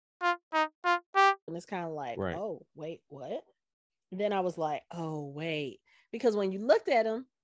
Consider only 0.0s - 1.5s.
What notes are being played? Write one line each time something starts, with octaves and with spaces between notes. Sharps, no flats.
F4
D#4
F4
G4